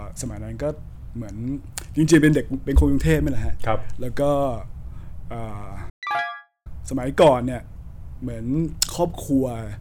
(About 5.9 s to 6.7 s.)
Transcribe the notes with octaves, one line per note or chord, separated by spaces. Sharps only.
F5 G#5 D6 G#6 B6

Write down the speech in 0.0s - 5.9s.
สมัยนั้นก็เหมือนจริงๆเป็นเด็กเป็นคนกรุงเทพนี่แหละฮะครับ แล้วก็เอ่อ